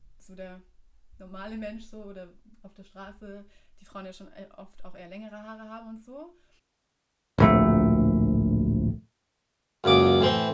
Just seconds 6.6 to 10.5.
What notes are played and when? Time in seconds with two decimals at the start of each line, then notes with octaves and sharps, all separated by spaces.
7.38 D1 A#1 A3
9.84 C#2 F#2 A#2 D6 D#6
10.21 A2 E3 C4 C5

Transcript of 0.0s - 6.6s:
so der normale Mensch so oder auf der Straße die Frauen ja schon e-, oft auch eher längere Haare haben und so.